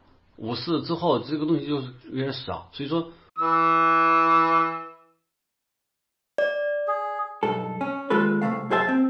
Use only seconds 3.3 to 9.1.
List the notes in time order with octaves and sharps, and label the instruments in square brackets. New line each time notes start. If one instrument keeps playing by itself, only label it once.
[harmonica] E3 E6
[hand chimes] D5
[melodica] G#4
[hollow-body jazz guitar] B1 G2 A4
C#4
D#2 G#3 F4 A4 B4
C2 F2 C3 A3 F5
F#2 G#4 C5 E5 A5
C4